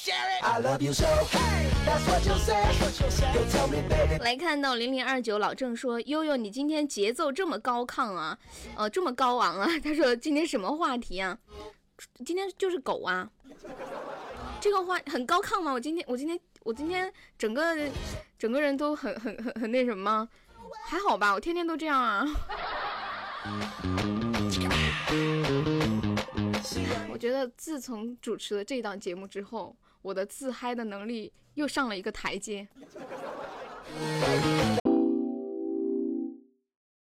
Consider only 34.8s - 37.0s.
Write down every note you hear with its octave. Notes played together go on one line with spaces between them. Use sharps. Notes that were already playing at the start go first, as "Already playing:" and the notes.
B3 C#4 E4 G4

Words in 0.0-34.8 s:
来看到零零二九老郑说悠悠你今天节奏这么高亢啊，呃这么高昂啊。他说今天什么话题啊？今天就是狗啊。这个话很高亢吗？我今天我今天我今天整个整个人都很很很很那什么？还好吧，我天天都这样啊。我觉得自从主持了这档节目之后，我的自嗨的能力又上了一个台阶。